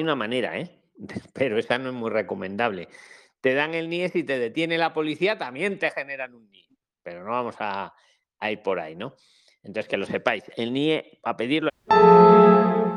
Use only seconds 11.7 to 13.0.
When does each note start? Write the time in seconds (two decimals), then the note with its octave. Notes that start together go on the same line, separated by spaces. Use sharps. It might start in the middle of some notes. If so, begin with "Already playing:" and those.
11.91 F3 F#3 A3 G#4 E5 A5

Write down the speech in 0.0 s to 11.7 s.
una manera, ¿eh? Pero esa no es muy recomendable. Te dan el NIE, si te detiene la policía, también te generan un NIE. Pero no vamos a, ir por ahí, ¿no? Entonces, que lo sepáis, el NIE, para pedirlo